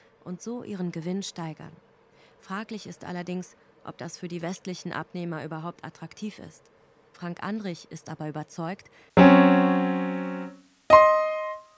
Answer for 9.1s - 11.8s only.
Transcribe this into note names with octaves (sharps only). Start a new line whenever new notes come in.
F#3 C4 C#4
D#5 C6